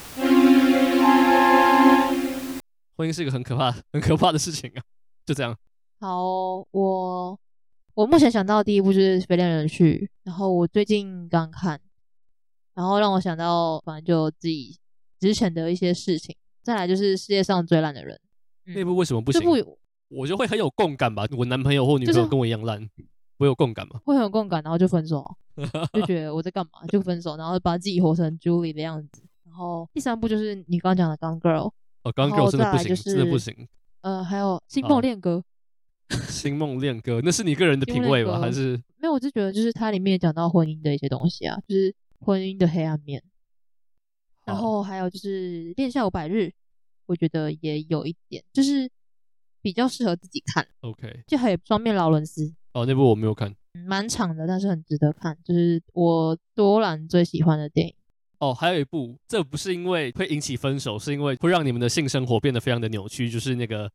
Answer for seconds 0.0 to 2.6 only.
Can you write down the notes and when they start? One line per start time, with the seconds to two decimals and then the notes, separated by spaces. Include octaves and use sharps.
0.15 C4 C#4 F4
1.03 G#5 A5 C6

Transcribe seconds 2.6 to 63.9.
婚姻是一个很可怕、 很可怕的事情啊，就这样。好，我我目前想到的第一部就是非恋人序，然后我最近刚看。然后让我想到，反正就自己之前的一些事情。再来就是世界上最烂的人，嗯、那部为什么不行？这部我就会很有共感吧。我男朋友或女朋友跟我一样烂，就是、我有共感吗？会很有共感，然后就分手，就觉得我在干嘛，就分手，然后把自己活成 Julie 的样子。然后第三部就是你刚刚讲的《Gone Girl》，哦，《Gone Girl》真的不行，真的不行。呃，还有《星梦恋歌》，《星梦恋歌》那是你个人的品味吧？还是没有？我就觉得就是它里面讲到婚姻的一些东西啊，就是。婚姻的黑暗面，然后还有就是《恋夏五百日》，我觉得也有一点，就是比较适合自己看。OK，就还有《双面劳伦斯》哦，那部我没有看，蛮长的，但是很值得看，就是我多兰最喜欢的电影。哦，还有一部，这不是因为会引起分手，是因为会让你们的性生活变得非常的扭曲，就是那个《